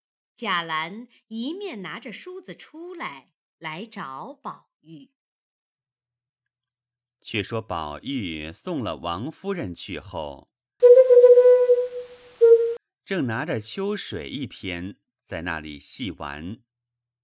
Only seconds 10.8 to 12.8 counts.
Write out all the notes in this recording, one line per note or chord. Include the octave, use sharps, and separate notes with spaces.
B4
C5
B4
B4
B4
A#4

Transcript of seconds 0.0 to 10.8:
贾兰一面拿着梳子出来，来找宝玉。却说宝玉送了王夫人去后，